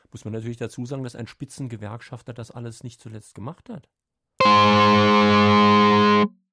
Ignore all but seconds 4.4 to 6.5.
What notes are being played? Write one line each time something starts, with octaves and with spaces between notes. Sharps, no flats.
G#3 C5